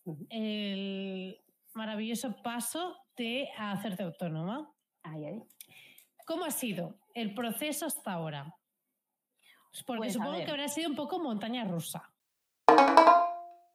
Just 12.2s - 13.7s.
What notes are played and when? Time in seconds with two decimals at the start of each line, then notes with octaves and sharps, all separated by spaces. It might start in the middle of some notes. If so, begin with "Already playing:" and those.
12.68 D#3
12.78 C#4
12.88 E3
12.97 E4
13.07 F4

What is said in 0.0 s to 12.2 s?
el maravilloso paso de hacerte autónoma. Ay, ay. ¿Cómo ha sido el proceso hasta ahora? Porque Pues, supongo que habrá sido un poco montaña rusa.